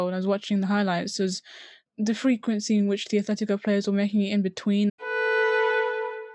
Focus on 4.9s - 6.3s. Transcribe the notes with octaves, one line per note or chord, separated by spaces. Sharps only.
A4 B4